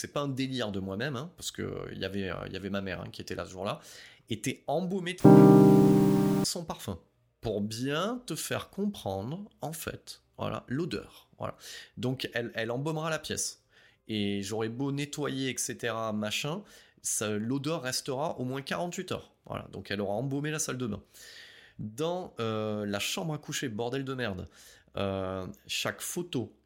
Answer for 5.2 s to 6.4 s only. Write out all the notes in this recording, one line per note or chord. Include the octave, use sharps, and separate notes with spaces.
C3 D#3 G3 D4